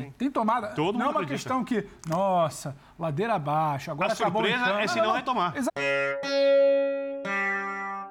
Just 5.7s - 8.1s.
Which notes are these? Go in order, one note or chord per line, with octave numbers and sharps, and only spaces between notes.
C#3
C#4
G3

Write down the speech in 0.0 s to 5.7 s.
Uhum. Tem tomada. Todo não é uma acredita. questão que, nossa, ladeira abaixo, agora a acabou surpresa então. é se não, retomar.